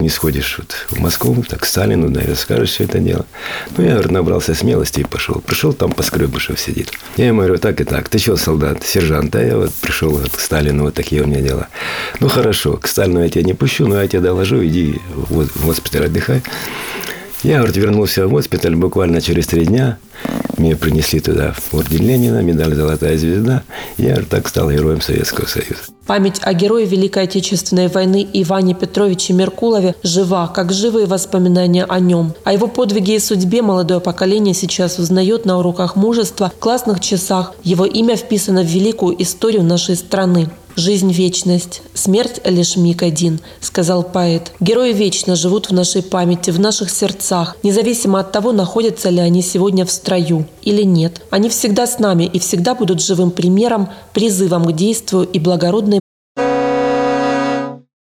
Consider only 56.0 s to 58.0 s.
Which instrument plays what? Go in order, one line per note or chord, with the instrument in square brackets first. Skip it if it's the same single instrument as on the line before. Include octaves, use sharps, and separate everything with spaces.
[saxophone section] C#3 B3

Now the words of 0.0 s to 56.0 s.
не сходишь вот в Москву, так Сталину, наверное, скажешь все это дело. Ну, я, говорит, набрался смелости и пошел. Пришел, там Поскребышев сидит. Я ему говорю, так и так, ты что, солдат, сержант? А я вот пришел вот к Сталину, вот такие у меня дела. Ну, хорошо, к Сталину я тебя не пущу, но я тебе доложу, иди в госпиталь отдыхай. Я, говорит, вернулся в госпиталь буквально через три дня. Мне принесли туда орден Ленина, медаль «Золотая звезда». Я, говорит, так стал героем Советского Союза. Память о герое Великой Отечественной войны Иване Петровиче Меркулове жива, как живые воспоминания о нем. О его подвиге и судьбе молодое поколение сейчас узнает на уроках мужества, классных часах. Его имя вписано в великую историю нашей страны. «Жизнь– вечность, смерть– лишь миг один»,– сказал поэт. Герои вечно живут в нашей памяти, в наших сердцах, независимо от того, находятся ли они сегодня в строю или нет. Они всегда с нами и всегда будут живым примером, призывом к действию и благородной